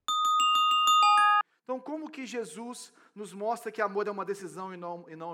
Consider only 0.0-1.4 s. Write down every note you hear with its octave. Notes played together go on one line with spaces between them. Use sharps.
D#6
D#6
F7
D#6
F7
D#6
G#5
G#6